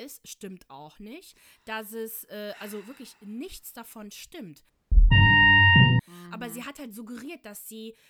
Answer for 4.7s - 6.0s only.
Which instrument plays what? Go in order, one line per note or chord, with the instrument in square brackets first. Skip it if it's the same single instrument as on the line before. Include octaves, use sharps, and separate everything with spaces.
[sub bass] D#1
[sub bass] G2 [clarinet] A#5
[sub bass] B2